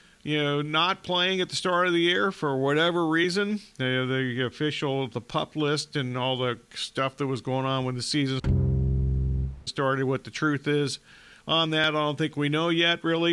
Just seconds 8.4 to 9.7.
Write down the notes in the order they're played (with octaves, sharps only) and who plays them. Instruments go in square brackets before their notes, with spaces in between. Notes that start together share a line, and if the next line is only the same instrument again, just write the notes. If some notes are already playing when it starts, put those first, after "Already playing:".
[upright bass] C2 F2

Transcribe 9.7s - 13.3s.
started, what the truth is on that, I don't think we know yet, really.